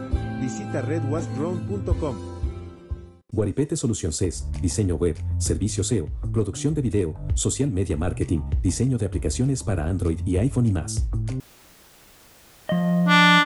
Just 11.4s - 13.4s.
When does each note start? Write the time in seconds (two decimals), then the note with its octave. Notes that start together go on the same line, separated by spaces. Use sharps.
12.69 F3 D#5
13.09 D4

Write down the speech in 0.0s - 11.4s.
Visita redwaspdrone.com. Guaripete Solución CES, diseño web, servicio SEO, producción de video, social media marketing, diseño de aplicaciones para Android y iPhone y más.